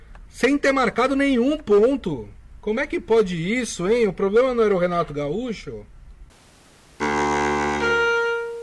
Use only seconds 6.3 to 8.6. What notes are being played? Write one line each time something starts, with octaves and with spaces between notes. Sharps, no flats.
D2
A#4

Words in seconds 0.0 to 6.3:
sem ter marcado nenhum ponto. Como é que pode isso, hein? O problema não era o Renato Gaúcho?